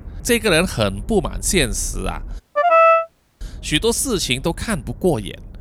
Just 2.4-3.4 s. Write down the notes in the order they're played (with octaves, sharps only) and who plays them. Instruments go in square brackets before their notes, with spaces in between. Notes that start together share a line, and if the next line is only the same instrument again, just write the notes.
[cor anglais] D5
F5
E5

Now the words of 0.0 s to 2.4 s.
这个人很不满现实啊，